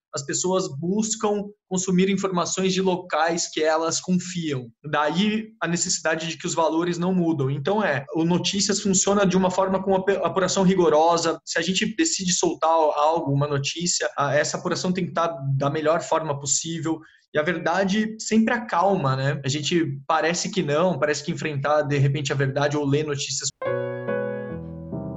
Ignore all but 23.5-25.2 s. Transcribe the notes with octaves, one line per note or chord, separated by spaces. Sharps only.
C5
B2 B4 C#5
G#3 B4 C#5
E2
C3 D#3 G3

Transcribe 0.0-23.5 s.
as pessoas buscam consumir informações de locais que elas confiam. Daí a necessidade de que os valores não mudam. Então é, o notícias funciona de uma forma com apuração rigorosa. Se a gente decide soltar algo, uma notícia, essa apuração tem que estar da melhor forma possível. E a verdade sempre acalma, né? A gente parece que não, parece que enfrentar de repente a verdade ou ler notícias